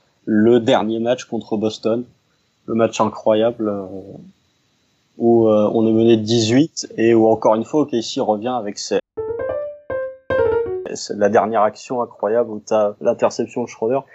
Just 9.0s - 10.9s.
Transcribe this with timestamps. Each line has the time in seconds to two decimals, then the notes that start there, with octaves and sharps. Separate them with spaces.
9.17 A4
9.28 A#4
9.39 C5
9.49 D5
9.90 C5
10.30 C5
10.38 A#4
10.45 A4
10.52 A#4
10.66 F#4